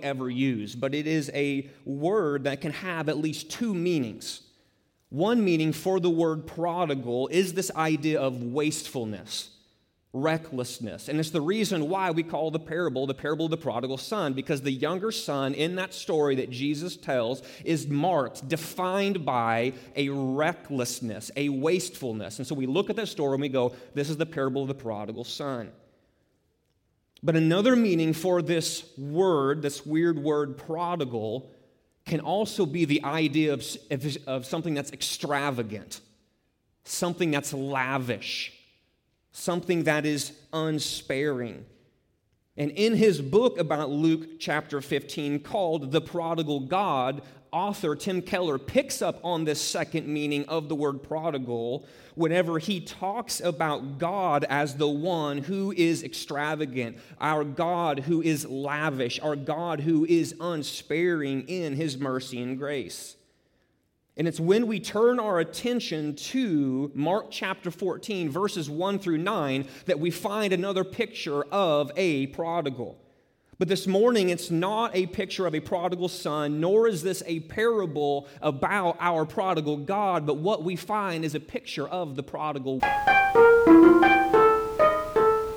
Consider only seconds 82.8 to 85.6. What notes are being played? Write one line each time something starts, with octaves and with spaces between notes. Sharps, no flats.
G#5
G5
A#4
E4
F4
G5
A4
D#5
A4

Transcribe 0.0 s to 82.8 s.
ever use, but it is a word that can have at least two meanings. One meaning for the word prodigal is this idea of wastefulness recklessness. And it's the reason why we call the parable the parable of the prodigal son, because the younger son in that story that Jesus tells is marked, defined by a recklessness, a wastefulness. And so we look at that story and we go, this is the parable of the prodigal son. But another meaning for this word, this weird word prodigal, can also be the idea of, of, of something that's extravagant, something that's lavish something that is unsparing. And in his book about Luke chapter 15, called The Prodigal God, author Tim Keller picks up on this second meaning of the word prodigal whenever he talks about God as the one who is extravagant, our God who is lavish, our God who is unsparing in his mercy and grace. And it's when we turn our attention to Mark chapter 14, verses 1 through 9, that we find another picture of a prodigal. But this morning, it's not a picture of a prodigal son, nor is this a parable about our prodigal God, but what we find is a picture of the prodigal